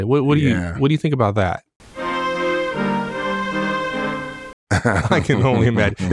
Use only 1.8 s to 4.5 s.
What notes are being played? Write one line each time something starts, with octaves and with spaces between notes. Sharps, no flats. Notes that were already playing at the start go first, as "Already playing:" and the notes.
F3 C4 D#4 C5
F3 C4 D#4
D3 G3 A#3 D#4 A#4
G3 D4 C5
D#3 G3 D4
D3 G#3 C4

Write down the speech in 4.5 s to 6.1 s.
I can only imagine.